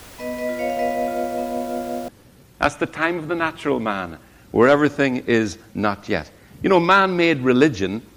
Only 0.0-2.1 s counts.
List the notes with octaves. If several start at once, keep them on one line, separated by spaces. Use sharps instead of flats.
B3 B4 D#5
B4 D#5
F4
C#5 F5
F5
B3 B4 D#5
F4
B3
F4